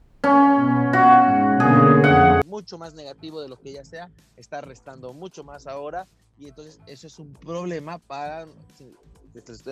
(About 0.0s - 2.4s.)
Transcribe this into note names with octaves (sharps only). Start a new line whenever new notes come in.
C#4
B2
F#4
G#2
B2 D3 A#3 G#4
F2 A3 F#5